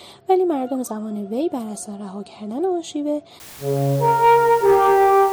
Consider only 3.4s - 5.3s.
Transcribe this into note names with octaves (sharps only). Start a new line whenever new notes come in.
C#3
A#4
G4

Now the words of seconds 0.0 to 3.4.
ولی مردم زمان وی بر اثر رها کردن آن شیوه